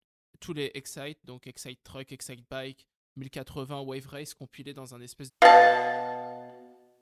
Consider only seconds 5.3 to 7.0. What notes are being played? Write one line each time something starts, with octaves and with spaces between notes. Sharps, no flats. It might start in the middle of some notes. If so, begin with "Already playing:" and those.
B2 F5 A5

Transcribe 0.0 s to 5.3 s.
tous les Excite donc Excite Truck Excite Bike 1080 Wave Race compilés dans un espèce